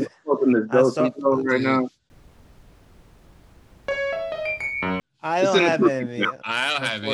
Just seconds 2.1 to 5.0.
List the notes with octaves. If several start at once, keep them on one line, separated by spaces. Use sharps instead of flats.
C#5
E5
D#5
D7
C#7
F#2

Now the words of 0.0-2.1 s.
have- Smoking this dope right now.